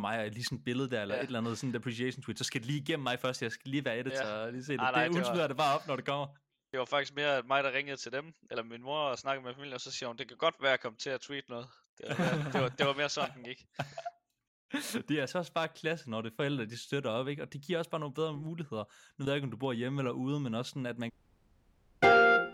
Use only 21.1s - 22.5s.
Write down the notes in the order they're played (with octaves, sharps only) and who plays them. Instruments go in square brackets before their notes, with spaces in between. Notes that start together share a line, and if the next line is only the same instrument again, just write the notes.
[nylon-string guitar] F3 A#3 G4 [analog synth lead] F5